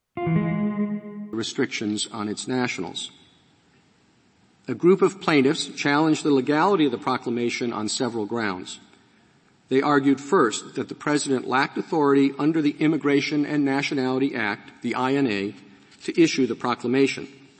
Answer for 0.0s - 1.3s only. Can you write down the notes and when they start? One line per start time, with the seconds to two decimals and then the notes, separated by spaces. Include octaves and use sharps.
0.17 F4
0.26 E3
0.36 G#3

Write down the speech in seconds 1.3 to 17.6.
restrictions on its nationals. A group of plaintiffs challenged the legality of the proclamation on several grounds. They argued first that the President lacked authority under the Immigration and Nationality Act, the INA, to issue the proclamation.